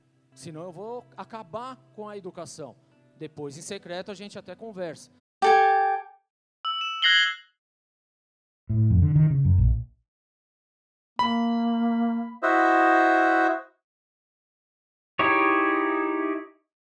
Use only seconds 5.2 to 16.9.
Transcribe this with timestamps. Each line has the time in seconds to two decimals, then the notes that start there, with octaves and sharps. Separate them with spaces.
5.42 G4 A4 G#5
6.65 E6
6.81 E7
7.02 F#6 G#6 A#6 C7 F#7 G7
8.70 A2
8.90 F2
9.02 D3
9.16 D#3
9.30 C#3
9.45 F#2
9.58 A#1
11.19 A#3 B5
12.42 E4 F#4 C5 D#5 E5
15.19 D#4 E4 G4 G#4 C#5